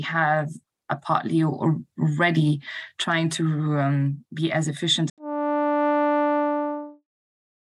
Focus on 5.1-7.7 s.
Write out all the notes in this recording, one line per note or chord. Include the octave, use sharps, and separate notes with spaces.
D4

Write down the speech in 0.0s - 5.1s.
have are partly already trying to um, be as efficient